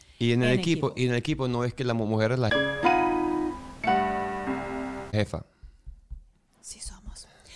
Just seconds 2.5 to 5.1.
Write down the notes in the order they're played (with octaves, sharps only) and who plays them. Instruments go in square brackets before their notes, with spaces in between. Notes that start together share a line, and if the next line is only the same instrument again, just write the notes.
[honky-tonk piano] C#3 G#6 [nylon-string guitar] D5
[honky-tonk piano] G#1 B5 D#7 [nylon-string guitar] D#4 F4 F#5
[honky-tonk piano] G2 C#7 [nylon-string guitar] A3 F#5
[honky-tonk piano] C2